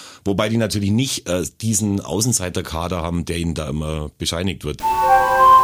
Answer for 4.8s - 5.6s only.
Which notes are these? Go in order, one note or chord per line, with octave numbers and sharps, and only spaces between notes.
F#4 A5
A5
C5
G5
C5 B5
F#4 C6